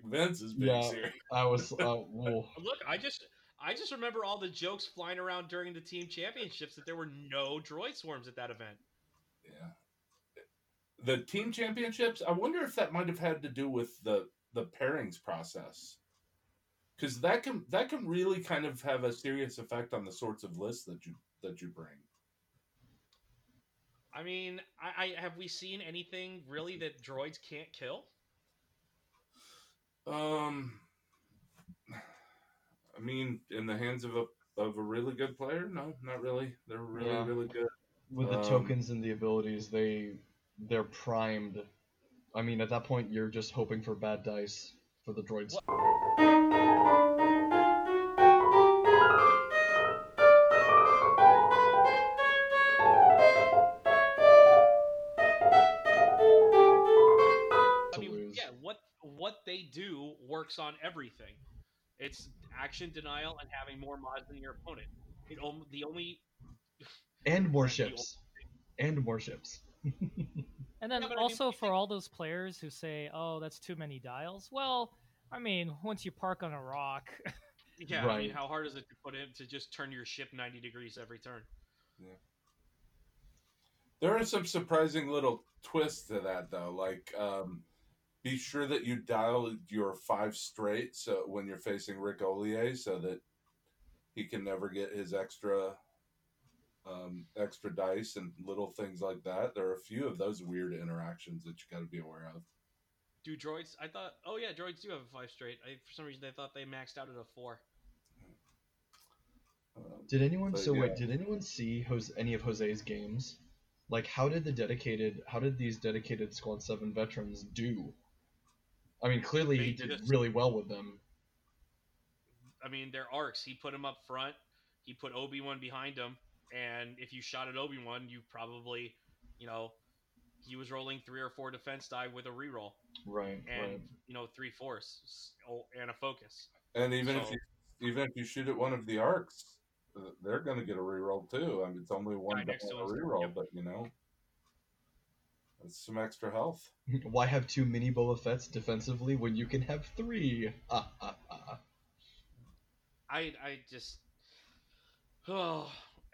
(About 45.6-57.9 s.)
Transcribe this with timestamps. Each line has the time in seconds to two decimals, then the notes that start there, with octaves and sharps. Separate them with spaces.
45.68 C6
45.79 A5
45.85 A#5
46.02 A5
46.18 D#4 A#5
46.51 D#4 A#5
46.60 A5
46.68 G#5
46.77 A#5
46.85 D4 B5
47.18 D#4 A#5
47.35 A5
47.51 F4 G#5
47.86 F#4
48.18 F#4 G5
48.40 B5
48.52 G4 A#5
48.85 G#4 A#5
48.93 B5
49.01 F6
49.10 D#6
49.18 C5 D6
49.51 D#5
49.76 D#6
49.85 E6
50.18 D5 F6
50.51 D#5 E6
50.61 C#6
50.69 D6
50.77 D#6
50.85 C5 D6
51.02 C#6
51.18 B4 G5
51.27 G#5
51.35 A#5
51.43 B5
51.51 B4 C6
51.63 B5
51.73 G5
51.84 C5 G#5
52.18 C#5
52.51 C#5
52.79 A5
52.86 G#5
52.93 G5
53.02 F#5
53.10 E5
53.18 C5 D#5
53.35 E5
53.52 F5
53.86 C#5 E5
54.18 D5 D#5
54.26 E5
54.34 D#5
54.46 F#5
54.52 F5
55.18 D#5 E5
55.41 F5
55.52 E5 F#5
55.85 D#5 E5
55.97 F5
56.08 F#5
56.18 A4 E5
56.29 D#5
56.41 G#5
56.52 G4 G#5
56.68 G#5
56.85 A4
56.97 B5
57.08 C6
57.19 C5 C#6
57.51 B4 D#6